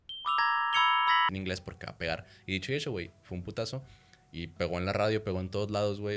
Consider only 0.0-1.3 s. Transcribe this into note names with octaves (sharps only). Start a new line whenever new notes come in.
G7
B5 D6 E6 F7
A#5 G#6 A#6
B5 E6 G#6 C#7 F7 G7
B5 E6 G#6 A#6 B6 F#7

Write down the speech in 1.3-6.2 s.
en inglés porque va a pegar. Y dicho y hecho, güey, fue un putazo. Y pegó en la radio, pegó en todos lados, güey.